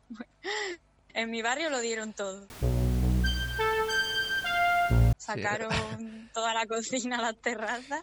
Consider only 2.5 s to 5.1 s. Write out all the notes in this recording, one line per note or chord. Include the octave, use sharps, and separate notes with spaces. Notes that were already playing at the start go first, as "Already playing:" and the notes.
B1
B1
G6
A4
G6
F5
A#1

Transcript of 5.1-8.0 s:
Sacaron toda la cocina, las terrazas.